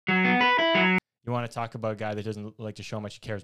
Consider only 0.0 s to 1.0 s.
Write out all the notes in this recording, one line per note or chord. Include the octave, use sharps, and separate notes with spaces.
F#3
B3
B4
E4
F#3